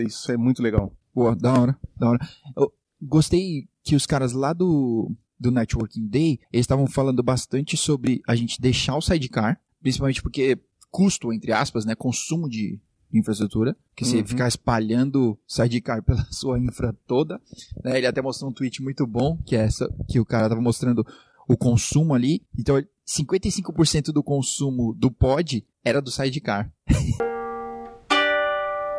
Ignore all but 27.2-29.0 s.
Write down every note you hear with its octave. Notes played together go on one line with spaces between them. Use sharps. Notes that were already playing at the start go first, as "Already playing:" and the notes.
Already playing: A#3 G4
D4 G4 D5